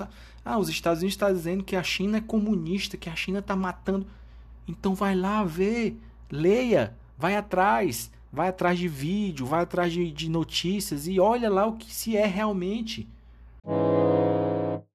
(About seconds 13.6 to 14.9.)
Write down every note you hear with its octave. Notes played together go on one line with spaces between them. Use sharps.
G#2 C#3 E3 G#3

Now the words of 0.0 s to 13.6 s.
Sabe? Ah, os Estados Unidos estão tá dizendo que a China é comunista, que a China está matando. Então vai lá ver, leia, vai atrás, vai atrás de vídeo, vai atrás de, de notícias e olha lá o que se é realmente